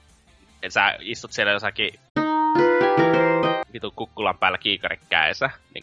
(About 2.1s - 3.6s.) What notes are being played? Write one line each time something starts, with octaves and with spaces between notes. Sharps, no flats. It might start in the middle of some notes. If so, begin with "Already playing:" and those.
D#4
F4 B4
G4 G#5
E3 A#4
C5
D#5 G5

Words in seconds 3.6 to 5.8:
vitun kukkulan päällä kiikarit käessä, niin